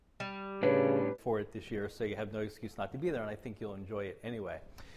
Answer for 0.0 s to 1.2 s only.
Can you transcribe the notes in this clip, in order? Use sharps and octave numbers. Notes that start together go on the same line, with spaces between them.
G3
A2 C#3 C#4 D4 B4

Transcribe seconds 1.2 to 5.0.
for it this year, so you have no excuse not to be there, and I think you'll enjoy it anyway.